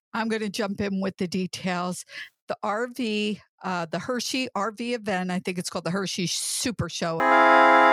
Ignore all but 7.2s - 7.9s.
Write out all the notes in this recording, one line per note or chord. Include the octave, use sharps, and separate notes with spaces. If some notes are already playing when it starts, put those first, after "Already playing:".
Already playing: C4 E4 G#4
F5